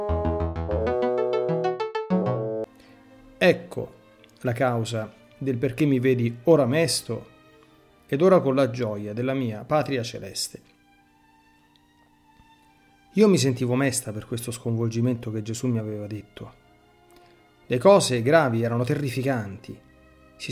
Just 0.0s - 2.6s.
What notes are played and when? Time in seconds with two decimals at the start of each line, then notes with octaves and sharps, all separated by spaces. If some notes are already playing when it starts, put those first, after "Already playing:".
Already playing: G#3
0.09 E2
0.25 E2
0.40 E2
0.56 E2
0.68 E2 G#2
0.78 A2
0.87 B2 B3
1.02 B3
1.18 A4
1.33 A4
1.49 E3
1.64 F#4
1.80 A4
1.95 A4
2.10 A2 F#3
2.22 G#2 B2
2.36 A2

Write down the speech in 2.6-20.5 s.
Ecco la causa del perché mi vedi ora mesto ed ora con la gioia della mia patria celeste. Io mi sentivo mesta per questo sconvolgimento che Gesù mi aveva detto. Le cose gravi erano terrificanti si